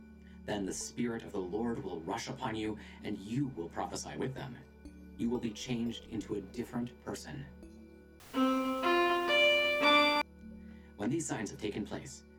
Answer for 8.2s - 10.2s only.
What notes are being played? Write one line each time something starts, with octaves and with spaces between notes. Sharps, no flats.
C4
F4
D5
D4 D6